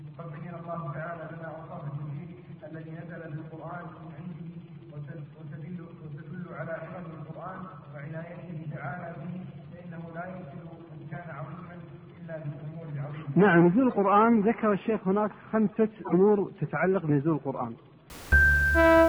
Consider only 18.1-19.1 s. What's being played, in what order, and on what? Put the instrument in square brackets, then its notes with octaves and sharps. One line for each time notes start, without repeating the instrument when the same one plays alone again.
[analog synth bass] D2 [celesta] G6
[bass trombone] E4